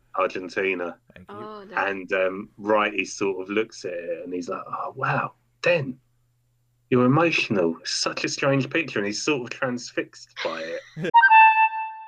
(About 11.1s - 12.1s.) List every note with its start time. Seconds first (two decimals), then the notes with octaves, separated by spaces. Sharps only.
11.14 A#5
11.22 G6
11.30 A5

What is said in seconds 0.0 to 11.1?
Argentina. Thank you. Oh, that. And um, Wright, he sort of looks at it and he's like, "Oh wow, Den, you're emotional. Such a strange picture." And he's sort of transfixed by it.